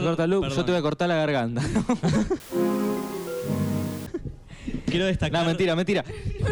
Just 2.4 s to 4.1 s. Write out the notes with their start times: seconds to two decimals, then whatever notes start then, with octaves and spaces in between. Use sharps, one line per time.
2.52 C#3 F3 G#3 C4 F4
2.97 F#4
3.12 G4
3.27 B4
3.42 G1 F#2 D#3 G#3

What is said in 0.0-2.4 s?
Se corta el loop, yo perdón. te voy a cortar la garganta.